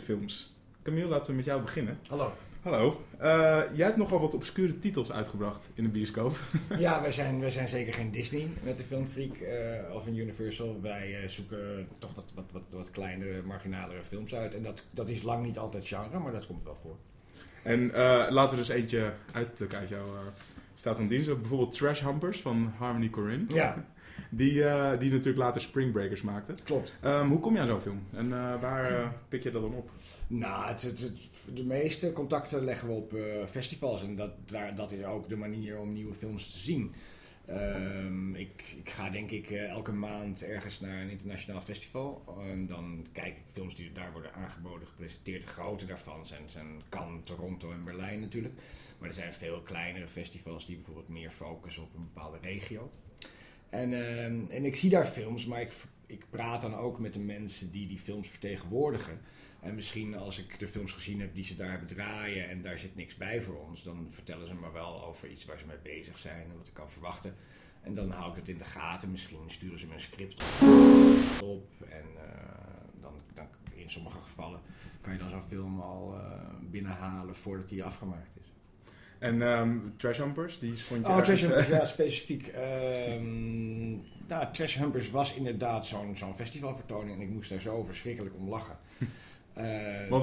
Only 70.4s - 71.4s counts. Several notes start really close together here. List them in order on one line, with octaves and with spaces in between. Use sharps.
C#4 G#3 B3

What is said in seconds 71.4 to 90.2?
op. En uh, dan, dan, in sommige gevallen kan je dan zo'n film al uh, binnenhalen voordat die afgemaakt is. En um, Trash Humpers, die vond je Oh, Trash Humpers, ja, specifiek. Um, nou, Trash Humpers was inderdaad zo'n zo'n festivalvertoning en ik moest daar zo verschrikkelijk om lachen. Uh, Want